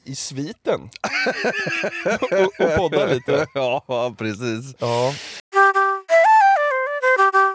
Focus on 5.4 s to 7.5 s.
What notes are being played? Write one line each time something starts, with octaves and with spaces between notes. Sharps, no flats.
G4
G4
E5
A5
G5
D5
C5
D5
C5
G4
G4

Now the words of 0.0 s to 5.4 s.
I sviten. och, och poddar lite. Ja, ja, precis. Ja.